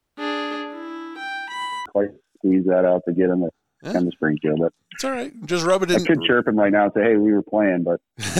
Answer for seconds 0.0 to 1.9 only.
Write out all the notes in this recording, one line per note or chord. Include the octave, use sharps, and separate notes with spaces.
D4 G#4
E4
G5
B5